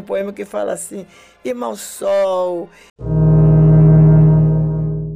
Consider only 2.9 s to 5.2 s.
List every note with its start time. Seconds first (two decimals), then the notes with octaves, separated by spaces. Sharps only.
3.03 A#1 D#3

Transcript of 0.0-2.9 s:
poema que fala assim: Irmão Sol,